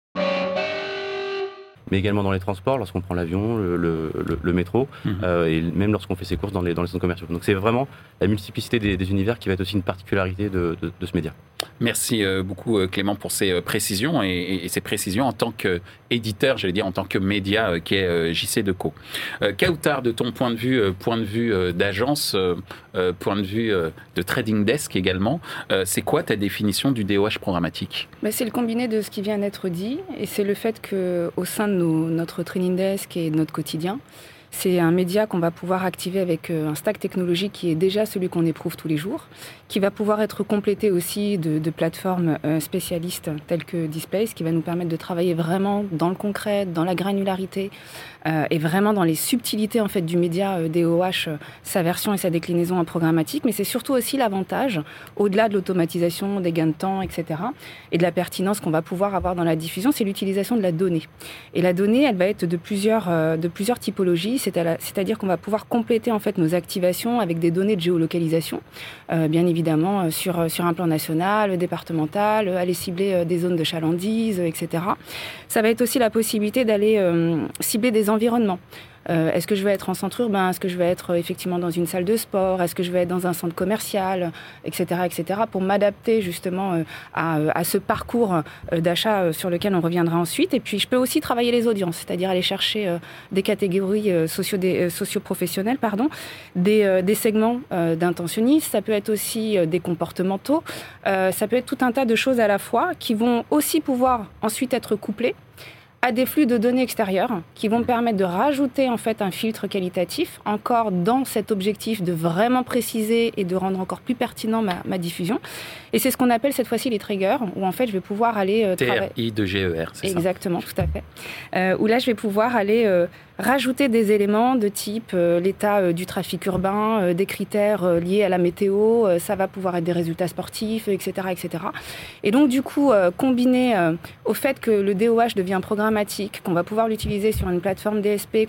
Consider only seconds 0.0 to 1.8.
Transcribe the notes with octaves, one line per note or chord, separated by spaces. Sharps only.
F#2 G4 C#5 D5 C#6
G4 D#5 F#5 E7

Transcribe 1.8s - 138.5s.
mais également dans les transports, lorsqu'on prend l'avion, le, métro, mhm. euh, et même lorsqu'on fait ses courses dans les, dans les centres commerciaux. Donc c'est vraiment la multiplicité des, univers qui va être aussi une particularité de, ce média. Merci euh, beaucoup euh, Clément pour ces précisions et, ces précisions en tant qu'éditeur, j'allais dire en tant que média qui est JC Deco. Kautar, de ton point de vue, point de vue d'agence, point de vue de trading desk également, c'est quoi ta définition du DOH programmatique? Bah, C'est le combiné de ce qui vient d'être dit et c'est le fait qu'au sein de notre training desk et notre quotidien. C'est un média qu'on va pouvoir activer avec euh, un stack technologique qui est déjà celui qu'on éprouve tous les jours, qui va pouvoir être complété aussi de, plateformes euh, spécialistes telles que Displace, qui va nous permettre de travailler vraiment dans le concret, dans la granularité euh, et vraiment dans les subtilités en fait du média DOH, sa version et sa déclinaison en programmatique. Mais c'est surtout aussi l'avantage, au-delà de l'automatisation, des gains de temps, etc., et de la pertinence qu'on va pouvoir avoir dans la diffusion, c'est l'utilisation de la donnée. Et la donnée, elle va être de plusieurs, de plusieurs typologies c'est-à-dire qu'on va pouvoir compléter en fait nos activations avec des données de géolocalisation, euh, bien évidemment euh, sur, euh, sur un plan national, départemental, aller cibler des zones de chalandise, etc. Ça va être aussi la possibilité d'aller cibler des environnements. Euh, est-ce que je vais être en centre urbain? Est-ce que je vais être euh, effectivement dans une salle de sport? Est-ce que je vais être dans un centre commercial? Etc. etc. pour m'adapter justement euh, à, ce parcours d'achat sur lequel on reviendra ensuite. Et puis je peux aussi travailler les audiences, c'est-à-dire aller chercher des catégories socio socio-professionnelles, pardon, des, des segments d'intentionnistes. Ça peut être aussi des comportementaux. ça peut être tout un tas de choses à la fois qui vont aussi pouvoir ensuite être couplées à des flux de données extérieures qui vont me permettre de rajouter en fait un filtre qualitatif encore dans cet objectif de vraiment préciser et de rendre encore plus pertinent ma, diffusion. Et c'est ce qu'on appelle cette fois-ci les triggers, où en fait je vais pouvoir aller euh, TRI de GER, c'est ça? Exactement, tout à fait. Euh, où là je vais pouvoir aller euh, rajouter des éléments de type euh, l'état euh, du trafic urbain, euh, des critères liés à la météo, ça va pouvoir être des résultats sportifs, etc. etc. Et donc du coup, combiné au fait que le DOH devient programmatique, qu'on va pouvoir l'utiliser sur une plateforme DSP,